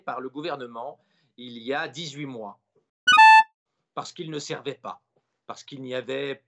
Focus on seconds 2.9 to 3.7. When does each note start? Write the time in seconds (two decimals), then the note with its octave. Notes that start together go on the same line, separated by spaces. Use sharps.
3.08 F#6
3.13 D#6
3.18 A5